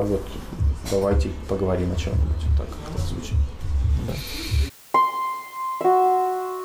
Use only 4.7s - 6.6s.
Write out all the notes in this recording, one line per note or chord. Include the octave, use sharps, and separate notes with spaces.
C6
F#4 E5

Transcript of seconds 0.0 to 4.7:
вот, давайте поговорим о чем-нибудь, Вот так как это звучит.